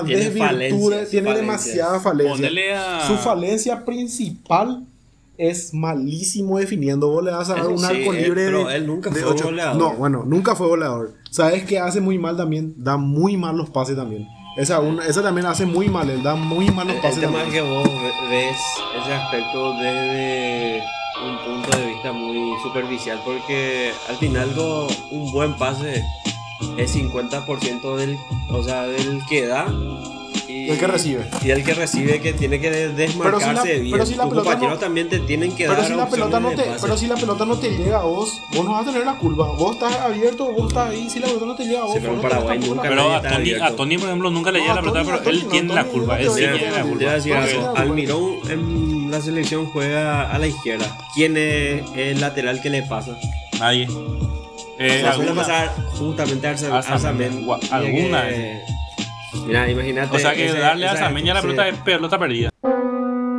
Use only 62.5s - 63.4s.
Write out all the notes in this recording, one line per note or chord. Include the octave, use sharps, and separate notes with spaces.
B3 C4